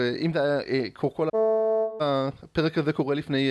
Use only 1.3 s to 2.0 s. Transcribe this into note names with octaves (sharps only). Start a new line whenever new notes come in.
A3